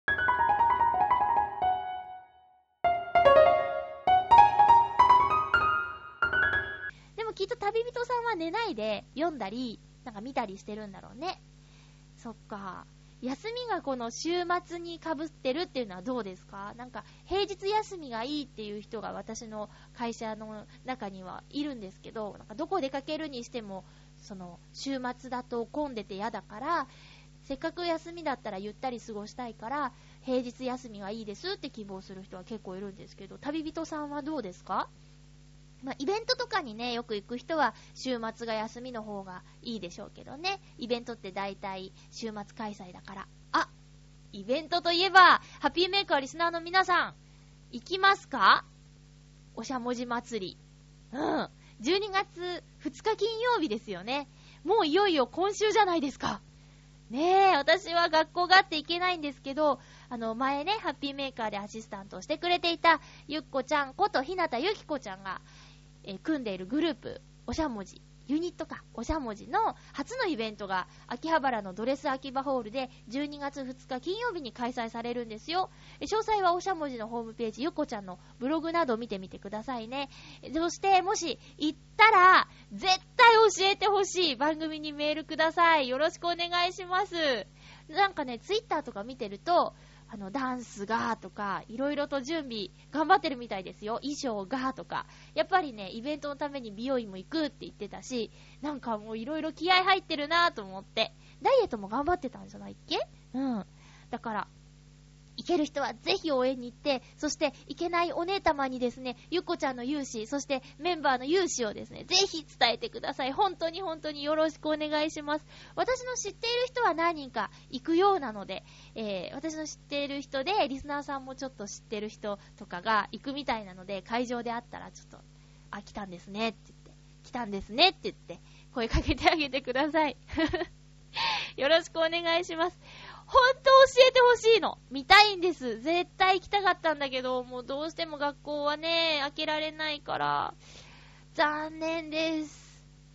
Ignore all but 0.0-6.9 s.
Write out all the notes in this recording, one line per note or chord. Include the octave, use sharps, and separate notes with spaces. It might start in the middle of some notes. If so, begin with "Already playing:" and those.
G#6
F#6
B5
A#5
G#5
A#5
B5
A#5
F#5
G#5
B5
G#5
A#5
G#5
F#5
F5
F5
C#5
D#5
F5
F#5
A#5
G#5
G#5
A#5
B5
B5
C#6
D#6
F6
D#6
F6
F#6
G#6
G#6